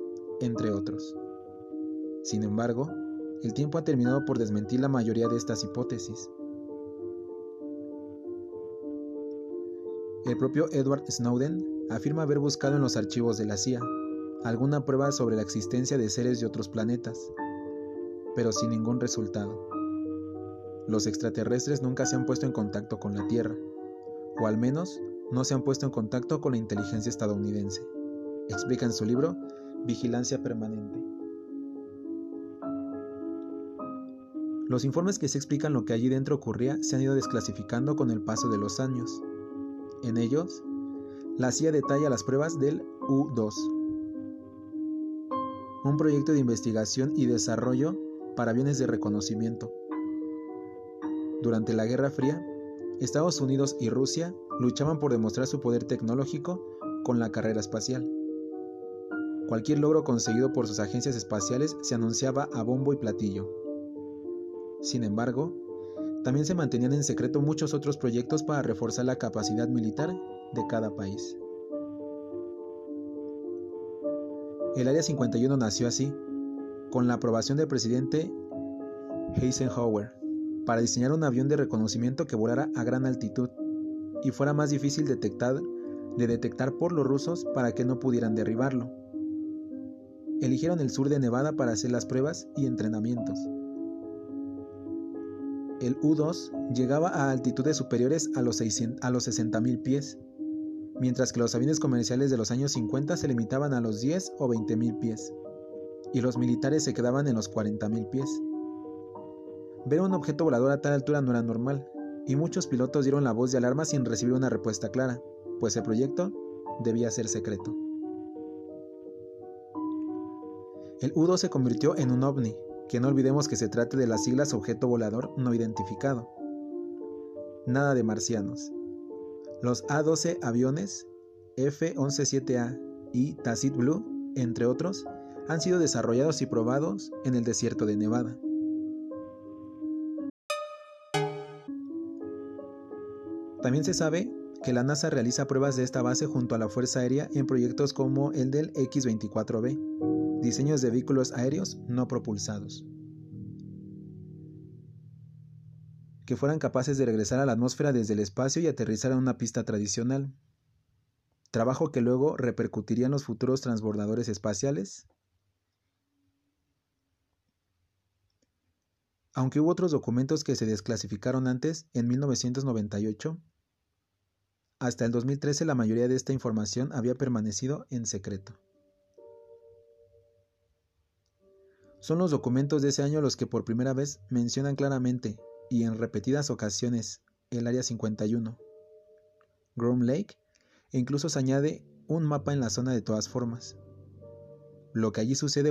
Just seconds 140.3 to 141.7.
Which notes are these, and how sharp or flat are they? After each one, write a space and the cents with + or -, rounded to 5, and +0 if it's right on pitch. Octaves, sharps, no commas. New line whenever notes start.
D5 +25 D#6 +0
D3 +30 G#4 +10 F#5 +40